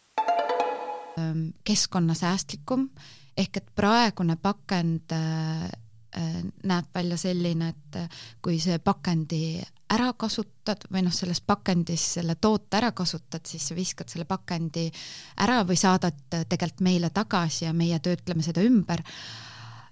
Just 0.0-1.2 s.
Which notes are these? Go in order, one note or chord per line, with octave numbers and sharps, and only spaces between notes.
A5
F5
D5
B4
G#5